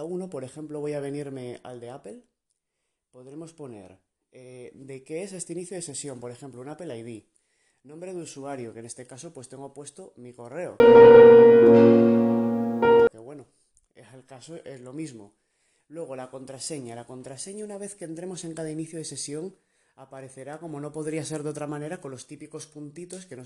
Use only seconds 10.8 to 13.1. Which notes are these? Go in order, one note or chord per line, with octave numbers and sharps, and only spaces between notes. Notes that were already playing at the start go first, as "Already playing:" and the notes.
Already playing: B2 A#3 C#4 A#4 B4
A#4
B4
A#4
A#2 A#3 C#4
A#4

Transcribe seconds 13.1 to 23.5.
que bueno, es el caso, es lo mismo. Luego la contraseña, la contraseña una vez que entremos en cada inicio de sesión aparecerá como no podría ser de otra manera con los típicos puntitos que no